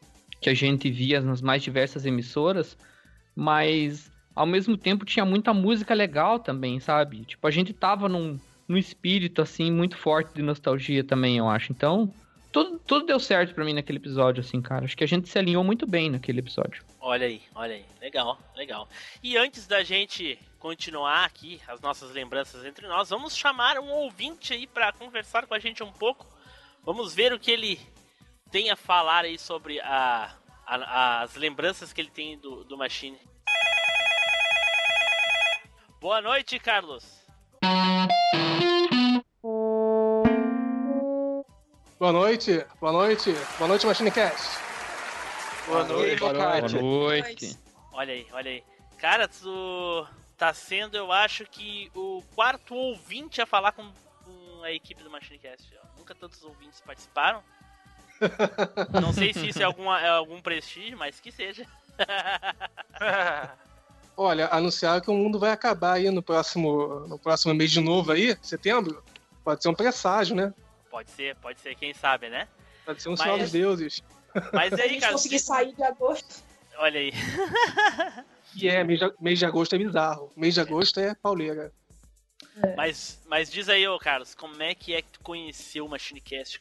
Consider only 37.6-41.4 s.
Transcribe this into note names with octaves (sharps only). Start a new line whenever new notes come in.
F#3
F5
D#3 E4
F4
B3
A3
A#3 C4
C#4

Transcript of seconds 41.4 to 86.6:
Boa noite, boa noite, boa noite, Machine Cast. Boa noite, boa noite. noite. Olha aí, olha aí. Cara, tu tá sendo, eu acho que o quarto ouvinte a falar com, com a equipe do Machinecast. ó. Nunca tantos ouvintes participaram. Não sei se isso é, alguma, é algum prestígio, mas que seja. Olha, anunciaram que o mundo vai acabar aí no próximo, no próximo mês de novo aí, setembro. Pode ser um presságio, né? Pode ser, pode ser, quem sabe, né? Pode ser um Mas- sinal dos deuses. Mas a aí, gente cara, conseguir sair de agosto. olha aí. E é, mês de, mês de agosto é bizarro. Mês de agosto é pauleira. Mas, mas diz aí, ô Carlos, como é que é que tu conheceu o MachineCast,